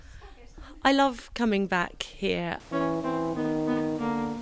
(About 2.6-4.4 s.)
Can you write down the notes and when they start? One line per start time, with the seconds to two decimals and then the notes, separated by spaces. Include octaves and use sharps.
2.72 E3 C#4
3.03 E3 C4
3.36 D#3 B3
3.67 B3
3.99 D3 A#3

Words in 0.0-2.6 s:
I love coming back here.